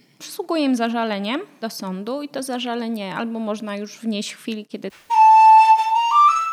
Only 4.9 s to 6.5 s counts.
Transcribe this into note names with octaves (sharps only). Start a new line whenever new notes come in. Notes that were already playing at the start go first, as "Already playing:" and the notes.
A#5
A5
A5
A#5
D6
E6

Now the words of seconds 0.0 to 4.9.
Przysługuje im zażalenie do sądu i to zażalenie albo można już wnieść w chwili, kiedy